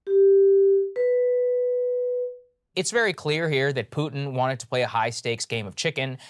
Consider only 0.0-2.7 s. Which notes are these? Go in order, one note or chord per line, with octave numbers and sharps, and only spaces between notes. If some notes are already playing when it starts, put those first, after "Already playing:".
G4
B4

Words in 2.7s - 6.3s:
It's very clear here that Putin wanted to play a high stakes game of chicken.